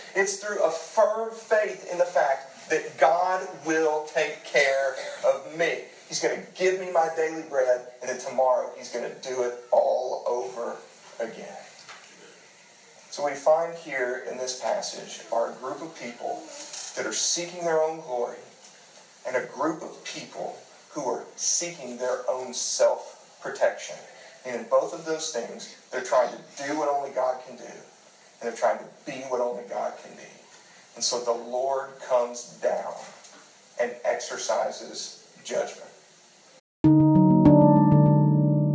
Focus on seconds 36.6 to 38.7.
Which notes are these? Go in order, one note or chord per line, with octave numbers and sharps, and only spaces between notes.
D3 D#4
D3
F#3
A#3
D3 D4
G#3
G#3
D3
D3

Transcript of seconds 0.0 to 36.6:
It's through a firm faith in the fact that God will take care of me. He's going to give me my daily bread, and then tomorrow He's going to do it all over again. So, we find here in this passage are a group of people that are seeking their own glory, and a group of people who are seeking their own self protection. And in both of those things, they're trying to do what only God can do, and they're trying to be what only God can be. And so the Lord comes down and exercises judgment.